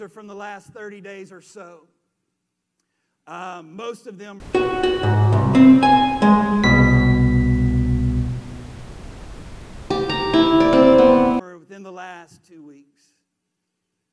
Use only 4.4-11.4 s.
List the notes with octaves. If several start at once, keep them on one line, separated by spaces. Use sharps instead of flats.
F#4
F#4
G#2
C2
C4
G#5
G#3
C2 B2 B6
G4
A#5
E4
D5
C4
B3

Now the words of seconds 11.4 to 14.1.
are within the last two weeks.